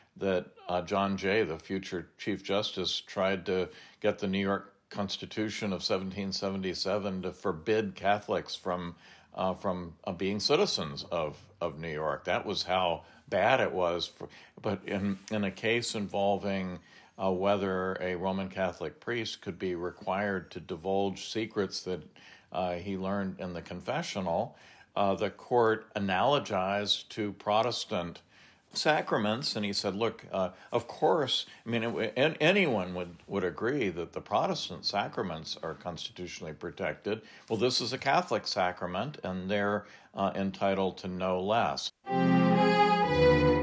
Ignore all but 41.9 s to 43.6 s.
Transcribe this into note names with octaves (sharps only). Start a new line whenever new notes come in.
C3 F3 G#3 C4 G4
G#4
D#2 D3 F3 B4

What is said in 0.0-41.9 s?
that uh, John Jay, the future Chief Justice, tried to get the New York Constitution of 1777 to forbid Catholics from from being citizens of, of New York. That was how bad it was. For, but in in a case involving uh, whether a Roman Catholic priest could be required to divulge secrets that uh, he learned in the confessional, uh, the court analogized to Protestant sacraments, and he said, "Look, uh, of course, I mean, it, anyone would would agree that the Protestant sacraments are constitutionally protected. Well, this is a Catholic sacrament, and they're uh, entitled to no less.